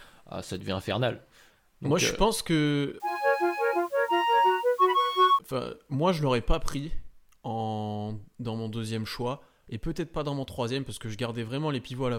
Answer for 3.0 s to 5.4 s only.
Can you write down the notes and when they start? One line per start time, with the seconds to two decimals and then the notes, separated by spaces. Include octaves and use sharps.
3.02 F4 G#5
3.21 A#4 C#5
3.38 F4
3.56 A#4 C#5
3.73 F4
3.91 A#4 C#5
4.09 F4 A#5
4.26 A#4 C#5
4.43 F#4
4.61 B4
4.78 F#4 C#6
4.87 B5
4.95 B4 C#6
5.15 F#4